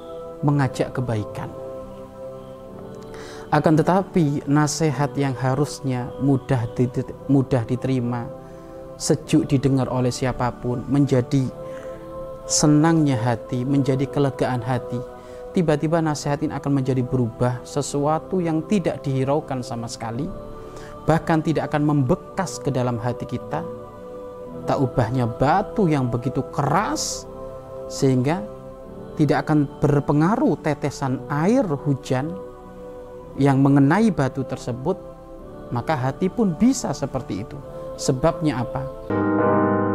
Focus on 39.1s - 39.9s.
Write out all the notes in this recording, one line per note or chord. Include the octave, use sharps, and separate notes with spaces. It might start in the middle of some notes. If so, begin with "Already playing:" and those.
Already playing: G#2 G3 B3 D#4 A#4
G#2 G3 B3 D#4 A#4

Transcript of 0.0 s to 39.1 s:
mengajak kebaikan. Akan tetapi nasihat yang harusnya mudah mudah diterima, sejuk didengar oleh siapa pun, menjadi senangnya hati, menjadi kelegaan hati. Tiba-tiba nasihat ini akan menjadi berubah sesuatu yang tidak dihiraukan sama sekali, bahkan tidak akan membekas ke dalam hati kita. Tak ubahnya batu yang begitu keras sehingga tidak akan berpengaruh tetesan air hujan yang mengenai batu tersebut, maka hati pun bisa seperti itu. Sebabnya apa?